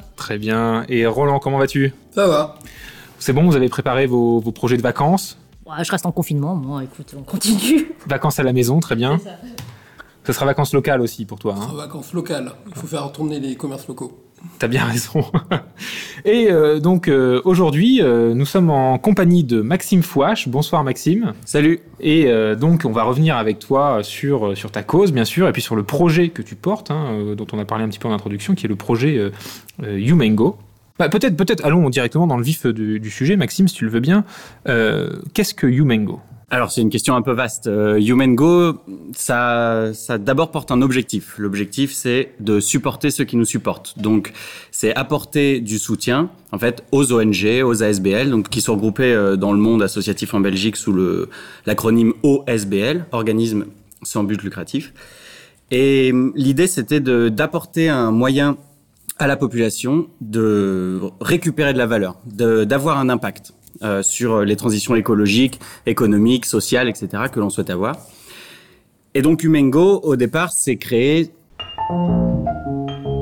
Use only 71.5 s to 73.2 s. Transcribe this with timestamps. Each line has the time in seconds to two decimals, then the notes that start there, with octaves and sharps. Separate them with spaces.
71.60 F7
71.78 A5
71.90 F3
72.08 A#1
72.33 D#2
72.46 F5
72.66 C#3
72.88 G7
73.05 C#2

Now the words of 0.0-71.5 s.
Très bien. Et Roland, comment vas-tu? Ça va. C'est bon, vous avez préparé vos, vos projets de vacances? Ouais, Je reste en confinement, moi, écoute, on continue. Vacances à la maison, très bien. Ce sera vacances locales aussi pour toi. Hein En vacances locales. Il faut faire tourner les commerces locaux. T'as bien raison. Et euh, donc euh, aujourd'hui, euh, nous sommes en compagnie de Maxime Fouache. Bonsoir Maxime. Salut. Et euh, donc on va revenir avec toi sur, sur ta cause, bien sûr, et puis sur le projet que tu portes, hein, euh, dont on a parlé un petit peu en introduction, qui est le projet euh, euh, YouMango. Bah, peut-être, peut-être, allons directement dans le vif du, du sujet, Maxime, si tu le veux bien. Euh, Qu'est-ce que YouMango? Alors c'est une question un peu vaste. Euh, Human Go, ça, d'abord porte un objectif. L'objectif c'est de supporter ceux qui nous supportent. Donc c'est apporter du soutien en fait aux ONG, aux ASBL, donc qui sont regroupés euh, dans le monde associatif en Belgique sous le l'acronyme OSBL, organisme sans but lucratif. Et l'idée c'était d'apporter un moyen à la population de récupérer de la valeur, d'avoir un impact sur les transitions écologiques, économiques, sociales, etc. que l'on souhaite avoir. Et donc Humengo, au départ, c'est créé